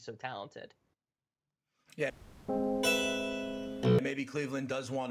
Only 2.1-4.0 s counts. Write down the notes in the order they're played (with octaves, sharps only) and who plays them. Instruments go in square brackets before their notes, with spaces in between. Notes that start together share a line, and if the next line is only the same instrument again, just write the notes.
[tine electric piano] G#3 C4
[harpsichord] B4 E5
B1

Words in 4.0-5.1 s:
maybe Cleveland does want